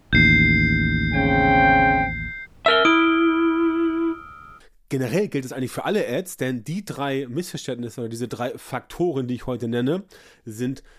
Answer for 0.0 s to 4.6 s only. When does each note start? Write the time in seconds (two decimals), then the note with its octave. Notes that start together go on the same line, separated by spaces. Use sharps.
0.13 A1 D#2 G6 C7
1.13 C#3 C4 G5
2.66 A#4 E5 E6 F6 G7
2.85 E4 D#6 D7